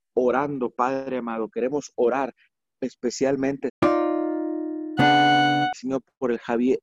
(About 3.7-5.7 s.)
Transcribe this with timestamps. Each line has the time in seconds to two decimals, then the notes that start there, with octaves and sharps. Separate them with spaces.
3.82 D#4 F4 D5
4.99 C#3 B3 D4 F#5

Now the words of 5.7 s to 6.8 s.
Señor, por el, Javier,